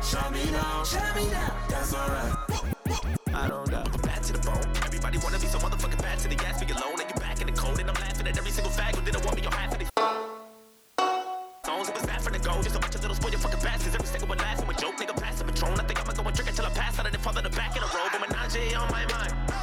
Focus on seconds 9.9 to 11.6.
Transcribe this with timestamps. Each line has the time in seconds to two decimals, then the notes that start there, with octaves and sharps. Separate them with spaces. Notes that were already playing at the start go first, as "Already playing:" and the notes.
9.97 A3
10.98 F#4